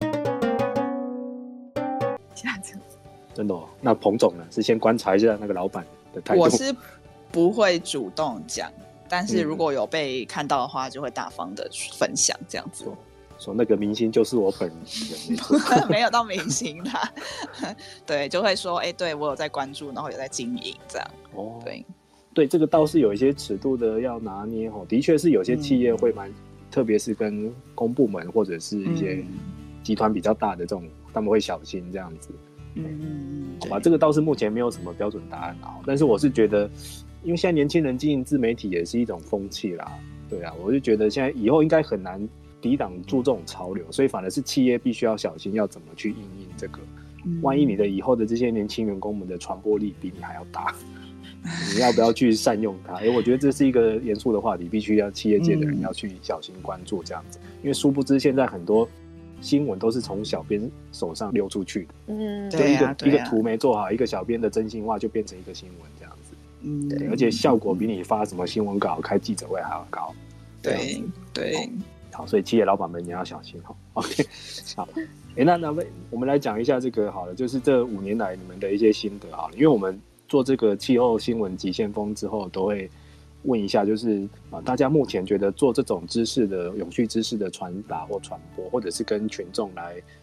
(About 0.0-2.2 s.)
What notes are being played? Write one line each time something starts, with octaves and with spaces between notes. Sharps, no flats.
D#4
D4
B3 C#4
A#3 C4
B3 C#4
B3 C#4
C4 D4
B3 C#4